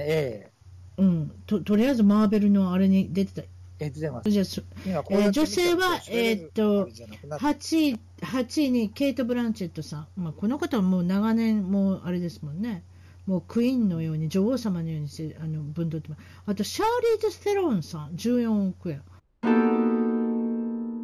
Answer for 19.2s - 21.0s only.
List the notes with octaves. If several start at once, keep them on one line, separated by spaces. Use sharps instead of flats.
A#3 B3 D#4 F#4 G4 A4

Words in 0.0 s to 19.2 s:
ええー、うん。と、とりあえずマーベルのあれに出てた。え、出てます。じゃあ、えー、女性は、えー、っと、8位、8位にケイト・ブランチェットさん。まあ、この方はもう長年、もうあれですもんね。もうクイーンのように、女王様のようにして、あの、分取ってます。あと、シャーリーズ・ステロンさん、14億円。